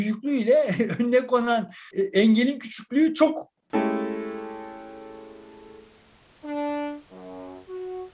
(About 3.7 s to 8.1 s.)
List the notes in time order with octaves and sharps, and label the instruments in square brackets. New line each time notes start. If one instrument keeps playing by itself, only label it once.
[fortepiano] G#3 A3 C#4 E4 G4 A4
[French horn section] D4
F#2
F#4